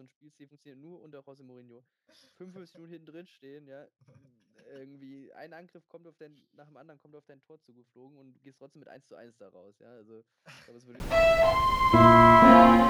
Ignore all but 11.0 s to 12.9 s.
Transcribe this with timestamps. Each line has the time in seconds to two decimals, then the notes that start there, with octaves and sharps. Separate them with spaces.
11.11 E5
11.45 C6
11.94 A#2 E4
12.42 A#3 C4 C#4 F4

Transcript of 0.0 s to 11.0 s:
so ein Spielstil funktioniert nur unter José Mourinho. 55 Minuten hinten drin stehen, ja. Irgendwie ein Angriff kommt auf dein, nach dem anderen kommt auf dein Tor zugeflogen und du gehst trotzdem mit 1 zu 1 da raus, ja. Also ich glaube, es würde